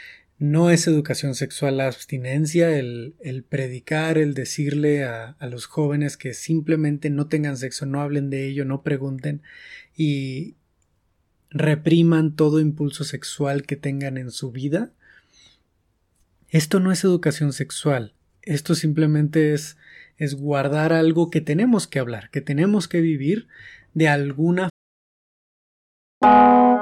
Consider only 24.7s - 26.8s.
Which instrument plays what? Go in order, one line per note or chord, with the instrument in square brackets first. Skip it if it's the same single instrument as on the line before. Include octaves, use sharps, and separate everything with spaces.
[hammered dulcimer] G#3 [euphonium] B3